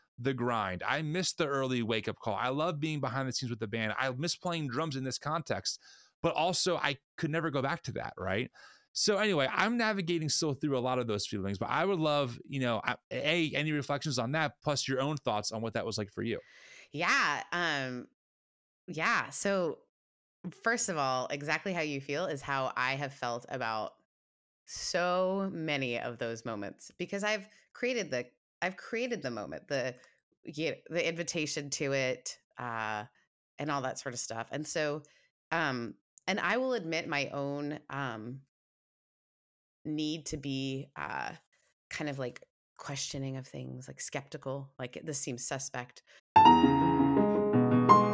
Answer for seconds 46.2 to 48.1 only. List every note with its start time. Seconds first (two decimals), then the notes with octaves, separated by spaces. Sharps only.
46.36 A5
46.45 E2 A#5
46.63 C#3
46.81 E3
46.99 C#3
47.17 G#3
47.35 G#3
47.53 B2
47.71 B2
47.89 G#3 C6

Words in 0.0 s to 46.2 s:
the grind. I miss the early wake up call. I love being behind the scenes with the band. I miss playing drums in this context, but also I could never go back to that, right? So anyway, I'm navigating still through a lot of those feelings, but I would love, you know, a any reflections on that, plus your own thoughts on what that was like for you. Yeah, um, yeah. So first of all, exactly how you feel is how I have felt about so many of those moments because I've created the I've created the moment, the the invitation to it, uh, and all that sort of stuff. And so, um, and I will admit my own um need to be uh, kind of like questioning of things, like skeptical, like this seems suspect,